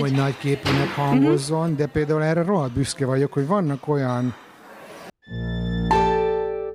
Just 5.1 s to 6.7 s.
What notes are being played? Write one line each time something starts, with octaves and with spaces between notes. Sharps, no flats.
A#1 A6
G4 A4 D5 A5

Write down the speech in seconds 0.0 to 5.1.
hogy nagy képűnek hangozzon, uh-huh. de például erre rohadt büszke vagyok, hogy vannak olyan